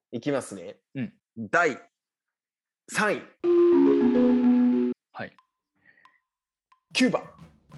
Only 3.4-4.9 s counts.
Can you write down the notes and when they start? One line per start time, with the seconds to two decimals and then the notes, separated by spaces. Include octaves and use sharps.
3.44 F4
3.58 F4
3.72 C#4
3.86 G#4
4.01 B3
4.15 B4
4.29 B3
4.43 B3
4.58 B3
4.73 F#4